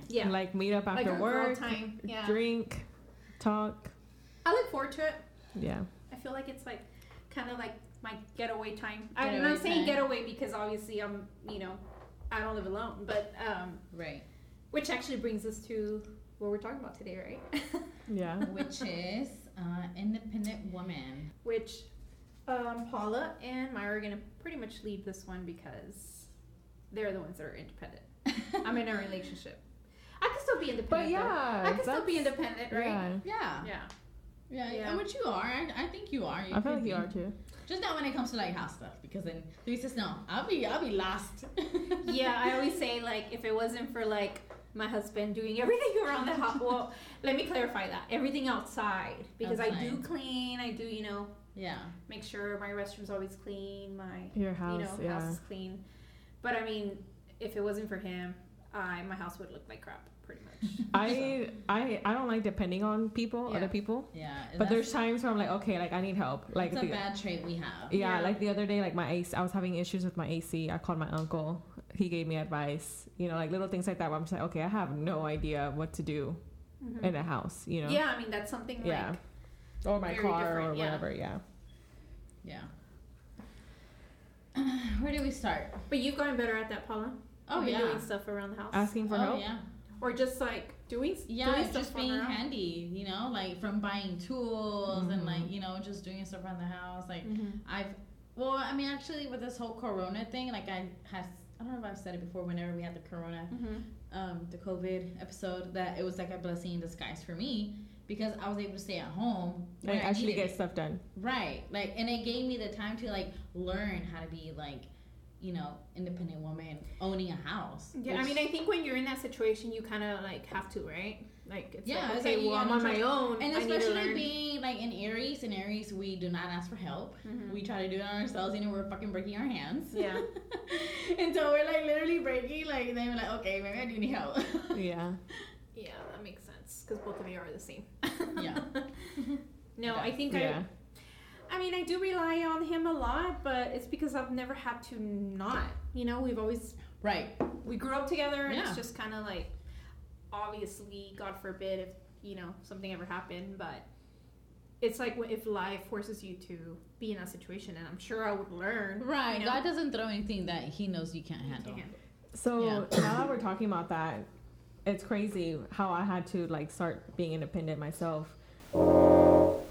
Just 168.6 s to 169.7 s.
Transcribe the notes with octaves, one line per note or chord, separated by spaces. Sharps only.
F2 C3 D#4 C5 C#5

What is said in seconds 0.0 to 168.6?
yeah. Like meet up after our girl work, time. Yeah. drink, talk. I look forward to it. Yeah. I feel like it's like kind of like my getaway time. I'm not saying time. getaway because obviously I'm, you know, I don't live alone, but um, Right. which actually brings us to what we're talking about today, right? Yeah. Which is uh, independent woman. which um, Paula and Myra are gonna pretty much lead this one because they're the ones that are independent. I'm in a relationship. I can still be independent. But though. yeah, I can still be independent, right? Yeah. Yeah. Yeah. Yeah, Yeah. and what you are, I, I think you are. I feel like be. you are too. Just not when it comes to like house stuff, because then Luis says no. I'll be, I'll be lost. Yeah, I always say like if it wasn't for like my husband doing everything around the house. Well, let me clarify that everything outside because I do clean. I do, you know, yeah, make sure my restroom's always clean. My Your house, you know, yeah. house is clean. But I mean, if it wasn't for him, I my house would look like crap, pretty much. I I I don't like depending on people, Yeah. other people. yeah. But there's times where I'm like, okay, like I need help. Like that's a the- bad trait we have. yeah, Yeah. like the other day, like my AC, I was having issues with my AC. I called my uncle. He gave me advice. You know, like little things like that. Where I'm just like, okay, I have no idea what to do mm-hmm. in a house. You know. Yeah, I mean that's something Yeah. like Or my Very car or whatever. Yeah. Yeah. Where do we start? But you've gotten better at that, Paula. Oh You've yeah. doing stuff around the house, Asking for oh help. yeah. or just like doing Yeah, doing stuff just being her handy, you know, like from buying tools and Mhm. like, you know, just doing stuff around the house. Like Mhm. I've well, I mean actually with this whole corona thing, like I has I don't know if I've said it before whenever we had the corona Mhm. um the COVID episode that it was like a blessing in disguise for me because I was able to stay at home when Like I actually get it. stuff done. Right. Like and it gave me the time to like learn how to be like, you know, independent woman owning a house. Yeah, I mean, I think when you're in that situation, you kind of like have to, right? Like, it's Yeah, like, it's okay, like well, I'm on my own. And I need to especially learn. being like in Aries, in Aries we do not ask for help. Mhm. We try to do it on ourselves, you know, we're fucking breaking our hands. Yeah. and so we're like literally breaking, like and then we're like, okay, maybe I do need help. Yeah. yeah, that makes sense because both of you are the same. Yeah. no, Okay. I think Yeah. I. I mean, I do rely on him a lot, but it's because I've never had to not. You know, we've always right. we grew up together, and Yeah. it's just kind of like, obviously, God forbid if you know something ever happened, but it's like if life forces you to be in that situation, and I'm sure I would learn. Right. you know? God doesn't throw anything that he knows you can't handle. handle. So Yeah. now that we're talking about that, it's crazy how I had to like start being independent myself.